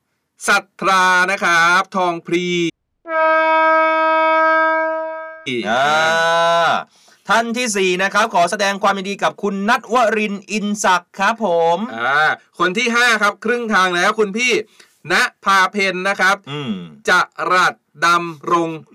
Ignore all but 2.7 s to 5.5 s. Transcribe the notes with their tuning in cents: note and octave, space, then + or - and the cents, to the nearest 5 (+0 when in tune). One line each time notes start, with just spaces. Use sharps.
D#4 +45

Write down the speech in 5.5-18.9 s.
อ่าท่านที่สี่นะครับ ขอแสดงความยินดีกับคุณนัทวรินทร์อินศักดิ์ครับผมอ่าคนที่ห้าครับ ครึ่งทางแล้วคุณพี่ณภาเพนนะครับอืมจรัดดำรง